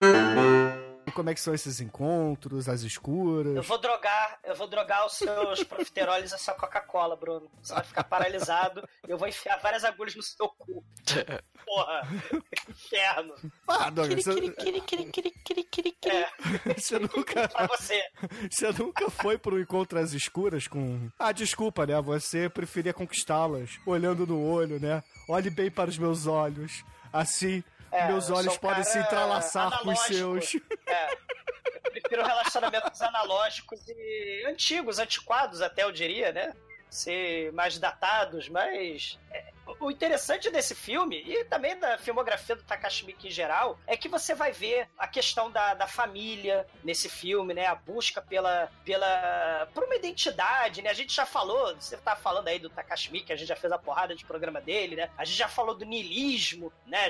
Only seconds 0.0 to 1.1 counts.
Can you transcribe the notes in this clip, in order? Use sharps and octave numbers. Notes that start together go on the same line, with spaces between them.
G3
A2
A2
C3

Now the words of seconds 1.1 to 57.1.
Ah. Como é que são esses encontros, as escuras? Eu vou drogar, eu vou drogar os seus profiteroles e a sua Coca-Cola, Bruno. Você vai ficar paralisado eu vou enfiar várias agulhas no seu cu. Porra! Inferno! Ah, Douglas, você... É. você nunca... pra você. Você nunca foi pro encontro às escuras com... Ah, desculpa, né? Você preferia conquistá-las olhando no olho, né? Olhe bem para os meus olhos. Assim, é, meus olhos podem se entrelaçar com os seus. É. Eu prefiro relacionamentos analógicos e antigos, antiquados até, eu diria, né? Ser mais datados, mas é, o interessante desse filme, e também da filmografia do Takashi Miike em geral, é que você vai ver a questão da, da família nesse filme, né? A busca pela, pela por uma identidade, né? A gente já falou, você tá falando aí do Takashi Miike, a gente já fez a porrada de programa dele, né? A gente já falou do niilismo, né?